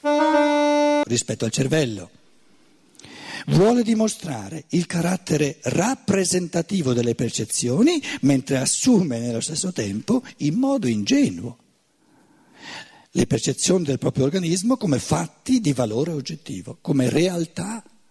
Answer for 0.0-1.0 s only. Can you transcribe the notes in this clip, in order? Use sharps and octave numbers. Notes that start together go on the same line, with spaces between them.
D4
D#4
D4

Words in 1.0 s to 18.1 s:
rispetto al cervello vuole dimostrare il carattere rappresentativo delle percezioni, mentre assume nello stesso tempo in modo ingenuo le percezioni del proprio organismo come fatti di valore oggettivo, come realtà